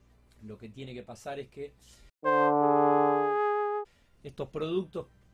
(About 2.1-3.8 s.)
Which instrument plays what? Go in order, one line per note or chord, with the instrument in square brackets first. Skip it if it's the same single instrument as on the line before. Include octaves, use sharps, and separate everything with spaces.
[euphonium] D3 [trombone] C5
[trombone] G#4